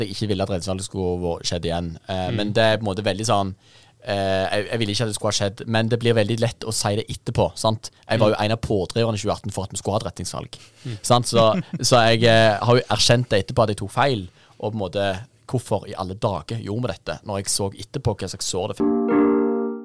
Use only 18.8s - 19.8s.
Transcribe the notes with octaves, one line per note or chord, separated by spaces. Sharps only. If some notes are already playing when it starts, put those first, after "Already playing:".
Already playing: A#3 D4 G4
A#3 D4 G4 A#4